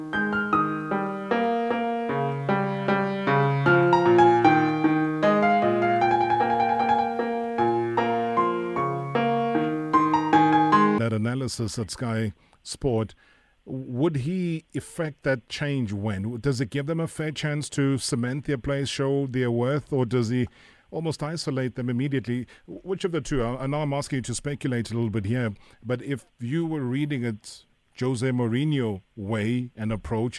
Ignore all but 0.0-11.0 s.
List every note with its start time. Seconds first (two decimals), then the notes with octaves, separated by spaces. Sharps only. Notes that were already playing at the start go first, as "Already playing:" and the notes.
Already playing: D#3
0.13 G#3 G6
0.33 F6
0.53 D#3 D#6
0.91 G3
1.31 A#3
1.70 A#3
2.09 C#3
2.49 G3
2.88 G3
3.27 C#3
3.66 F3 F6
3.93 A#5
4.05 A#2
4.18 G#5
4.45 D#3 G5
4.84 D#3
5.23 G#3 D#5
5.42 F5
5.62 A#2 D#5
5.82 F5
6.01 A#2 G5
6.11 G#5
6.21 G5
6.30 G#5
6.40 A#3 G5
6.50 G#5
6.60 G5
6.69 G#5
6.79 A#3 G5
6.89 G#5
6.98 G5
7.19 A#3
7.58 A#2 G#5
7.97 A#3 A#5
8.37 F3 C6
8.76 C#3 C#6
9.15 A#3
9.55 D#3
9.93 D#3 C6
10.14 A#5
10.33 D#3 G#5
10.53 G#5
10.72 G#3 C6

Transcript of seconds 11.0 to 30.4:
that analysis at Sky Sport, would he effect that change when? Does it give them a fair chance to cement their place, show their worth, or does he almost isolate them immediately. Which of the two? I know I'm asking you to speculate a little bit here, but if you were reading it Jose Mourinho way and approach